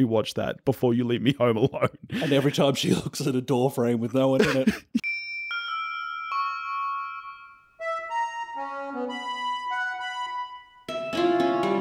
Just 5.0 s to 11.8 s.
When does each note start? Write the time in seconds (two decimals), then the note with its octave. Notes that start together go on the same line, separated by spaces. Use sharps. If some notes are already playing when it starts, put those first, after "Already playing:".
5.04 D7
5.51 F6
5.68 E6
6.32 C#6
7.81 E5
8.10 A#5
8.56 C#4
8.94 B3
9.09 B5
9.71 F#5
10.00 B5
10.88 E5
11.13 C#4 E4 F4
11.40 C#4
11.63 G3